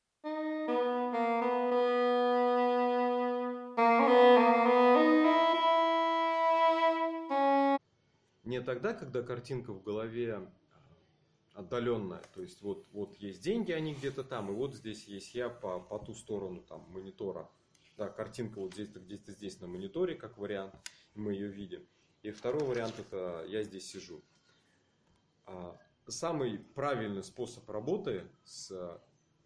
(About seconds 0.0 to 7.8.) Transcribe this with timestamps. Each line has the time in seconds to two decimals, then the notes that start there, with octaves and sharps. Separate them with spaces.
0.25 D#4
0.68 B3
1.13 A#3
1.42 B3
1.71 B3
3.78 A#3
4.00 C#4
4.07 B3
4.37 A#3
4.66 B3
4.96 D#4
5.25 E4
5.54 E4
7.31 C#4